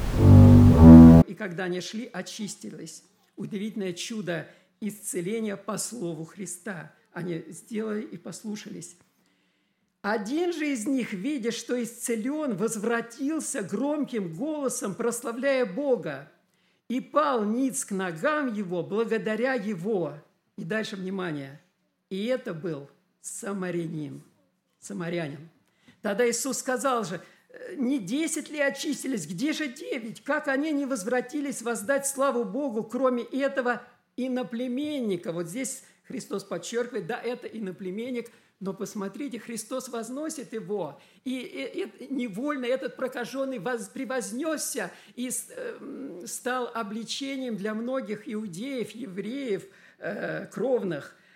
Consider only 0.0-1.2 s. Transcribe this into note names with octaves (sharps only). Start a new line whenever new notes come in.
G1
E2